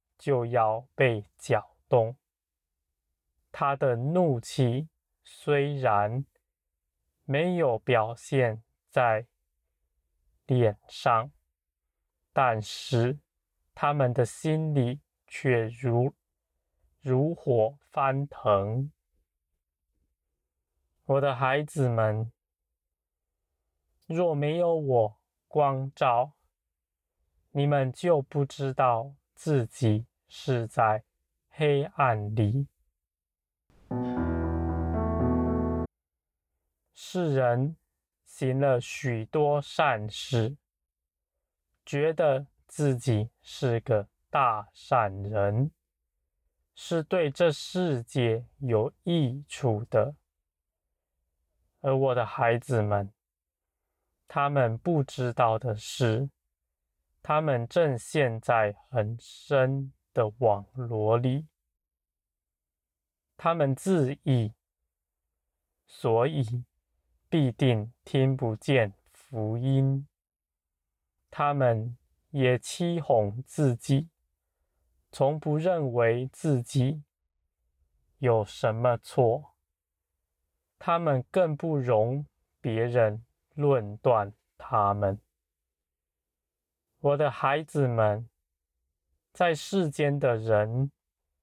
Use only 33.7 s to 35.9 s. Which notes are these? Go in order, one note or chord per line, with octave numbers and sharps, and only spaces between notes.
B2
E2
E2
E2
A3
B2
A3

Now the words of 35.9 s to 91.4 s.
世人行了许多善事，觉得自己是个大善人，是对这世界有益处的。而我的孩子们，他们不知道的是，他们正陷在很深的网罗里。他们自义，所以必定听不见福音。他们也欺哄自己，从不认为自己有什么错。他们更不容别人论断他们。我的孩子们，在世间的人，